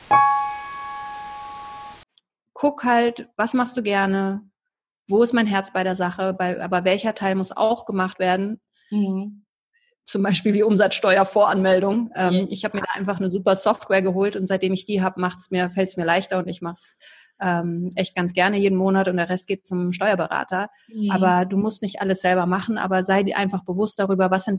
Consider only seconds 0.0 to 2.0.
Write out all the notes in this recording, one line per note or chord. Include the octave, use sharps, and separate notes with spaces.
G#5 C#6